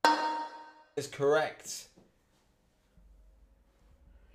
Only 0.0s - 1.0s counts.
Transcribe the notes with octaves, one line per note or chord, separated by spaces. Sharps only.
D#4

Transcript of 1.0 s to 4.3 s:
is correct?